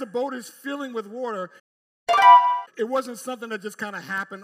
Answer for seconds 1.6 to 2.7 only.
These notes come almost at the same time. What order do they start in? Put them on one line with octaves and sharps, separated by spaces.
F5 D6 G5 B5